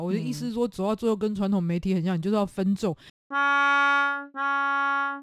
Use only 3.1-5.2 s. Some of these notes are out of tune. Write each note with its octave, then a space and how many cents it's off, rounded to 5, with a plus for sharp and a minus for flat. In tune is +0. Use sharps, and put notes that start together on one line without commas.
C#4 +25
C#4 +10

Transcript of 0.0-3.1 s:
我的意思是说，走到最后跟传统媒体很像，你就是要分众。